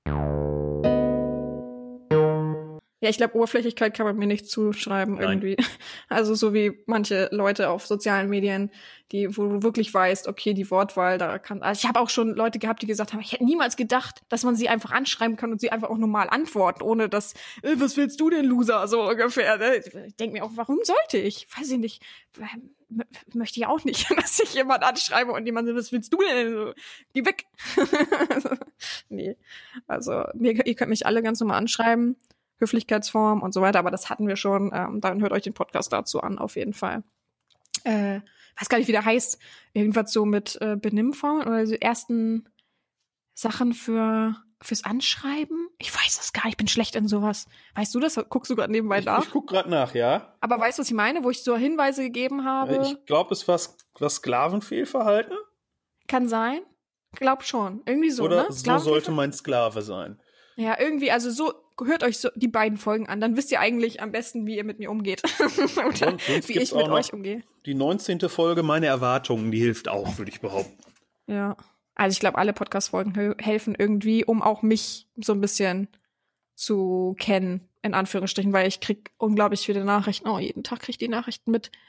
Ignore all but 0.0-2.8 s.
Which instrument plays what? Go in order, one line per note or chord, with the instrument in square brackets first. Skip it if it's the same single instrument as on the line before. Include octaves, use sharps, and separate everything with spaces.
[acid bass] D2
[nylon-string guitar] B3 D#5
[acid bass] D#3 [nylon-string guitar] A#4